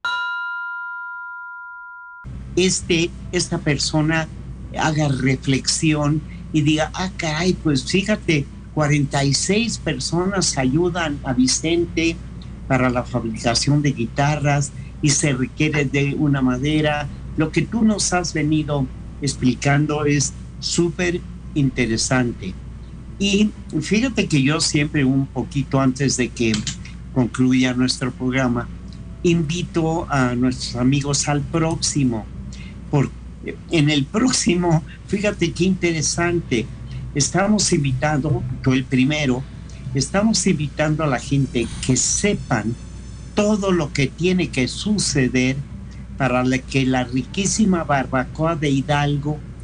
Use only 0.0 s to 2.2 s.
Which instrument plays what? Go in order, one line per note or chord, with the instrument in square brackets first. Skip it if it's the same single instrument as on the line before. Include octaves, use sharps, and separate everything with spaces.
[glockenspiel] B5 F6